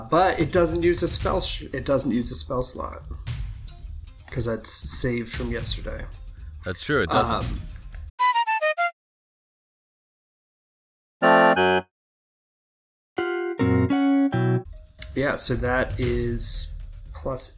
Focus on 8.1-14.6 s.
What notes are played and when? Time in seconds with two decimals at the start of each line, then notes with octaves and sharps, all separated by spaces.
8.19 B5
8.34 A#5
8.47 A5
8.61 D#5
8.78 F5
11.22 F3 A3 C4 D5 F6
11.56 F#2 F#3 G#5 F#6 G6
13.18 F4 G4 F#5
13.59 F#2 A#2 C4 F#4 A#4
13.90 C#4 C#5 F#5
14.32 B2 F#3 E4 G5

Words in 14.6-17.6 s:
yeah, so that is plus